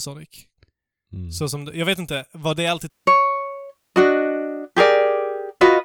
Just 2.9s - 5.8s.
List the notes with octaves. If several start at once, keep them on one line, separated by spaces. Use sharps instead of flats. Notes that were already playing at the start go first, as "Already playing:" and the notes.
C#5
D4 F#4 D#5
G4 G#4 A#4 D5
F4 F#4 B4 D#5